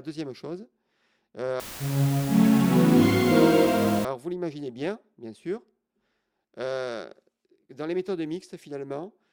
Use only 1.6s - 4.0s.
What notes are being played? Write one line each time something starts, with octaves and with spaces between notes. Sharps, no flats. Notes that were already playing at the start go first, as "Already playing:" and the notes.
C#3
F#3 A3 C#4
E3 F#3 B3 F#4
G#2 F5 C6 C#6 C7
D#4 E4 A#4 C5 F5
G#2